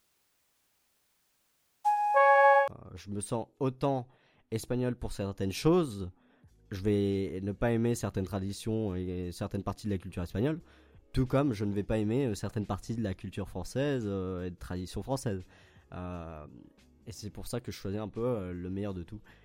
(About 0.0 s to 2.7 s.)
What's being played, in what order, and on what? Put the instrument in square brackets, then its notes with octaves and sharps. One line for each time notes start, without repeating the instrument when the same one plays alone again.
[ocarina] G#5
[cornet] C#5